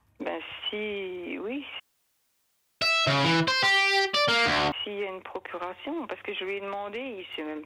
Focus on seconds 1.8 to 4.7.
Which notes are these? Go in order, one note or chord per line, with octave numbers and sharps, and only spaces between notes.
E5
C#3
E3
C5
G4
D5
A#3
D2